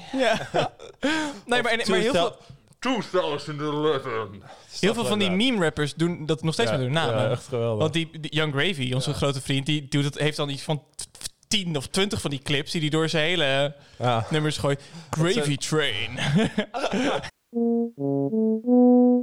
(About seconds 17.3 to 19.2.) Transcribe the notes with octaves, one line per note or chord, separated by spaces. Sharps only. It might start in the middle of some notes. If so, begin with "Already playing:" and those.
A#3
C#3
A3
B3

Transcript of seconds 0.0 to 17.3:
Ja. nee, maar, maar heel veel, 2011. heel veel van die meme-rappers doen dat nog steeds Ja, met hun naam. ja, echt geweldig. Want die, die Young Gravy, onze grote vriend, die doet het, heeft dan iets van t- t- 10 of 20 van die clips die hij door zijn hele Ja. nummers gooit. Gravy Train.